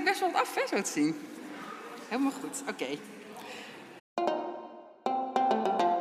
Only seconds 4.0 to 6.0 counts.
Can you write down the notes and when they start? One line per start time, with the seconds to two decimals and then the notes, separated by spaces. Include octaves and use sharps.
4.18 F4
4.27 D#4
5.06 C4
5.36 C4
5.51 A3
5.65 G3
5.79 F3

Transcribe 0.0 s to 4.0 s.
best wel wat af, hè, zo te zien. Helemaal goed, oké.